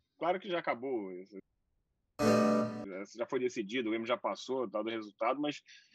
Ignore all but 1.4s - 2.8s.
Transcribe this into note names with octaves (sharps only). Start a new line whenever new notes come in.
B2 D3 G3 A3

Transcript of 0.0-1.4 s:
claro que já acabou,